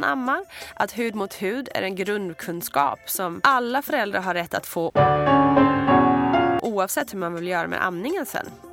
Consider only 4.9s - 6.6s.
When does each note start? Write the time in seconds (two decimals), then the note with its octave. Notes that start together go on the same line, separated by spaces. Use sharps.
4.95 D2 D3 D4 D5
5.26 C#4 C#5
5.56 C4 C5
5.87 E2 B2 C#4 C#5
6.33 F4 F5